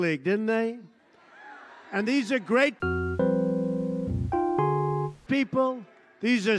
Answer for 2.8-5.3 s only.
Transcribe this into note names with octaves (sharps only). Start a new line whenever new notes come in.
F2 F#4 F6
F3 G3 C4 B4 C5
C2 F2 A#2
D#4 F4 G5
D3 F#4 G#4 G#5 C6